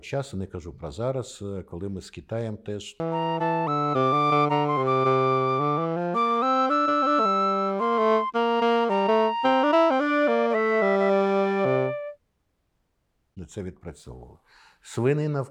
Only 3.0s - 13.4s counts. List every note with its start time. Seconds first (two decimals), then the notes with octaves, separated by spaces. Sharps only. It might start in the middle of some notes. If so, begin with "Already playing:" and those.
Already playing: E3
3.12 A#5
3.40 E3 A5
3.67 D3 E6
3.95 C3 D6
4.13 D3
4.32 D3
4.50 D3 A#5
4.68 C6
4.77 C3
4.86 D6
5.05 C3
5.60 D3
5.78 E3
5.96 F3
6.15 A#3 D6
6.42 C4 E6
6.70 D4 E6
6.88 D4
7.02 C4
7.07 D4
7.20 A3
7.25 G3
7.79 A#3 C6
7.99 A3
8.34 A#3 A#5
8.62 A#3
8.89 G3 A#5
9.08 A3
9.45 C4
9.64 D4
9.73 E4
9.91 C4
10.00 D4 D5
10.28 A#3
10.50 D5
10.54 A3 E5
10.82 G3
10.99 E5
11.10 D5
11.65 C3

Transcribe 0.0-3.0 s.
часу, не кажу про зараз, е, коли ми з Китаєм теж